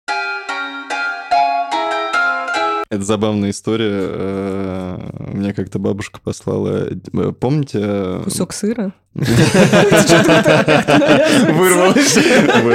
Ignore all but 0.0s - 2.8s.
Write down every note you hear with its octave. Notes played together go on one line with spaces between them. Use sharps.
G4 F5 G#5
C#4 G5 A#5
G4 F5 G#5
C#4 F5 G#5
E4 G#4 A#5
G5 A#5
C4 F5 G#5
F5
E4 G#4 E5 G5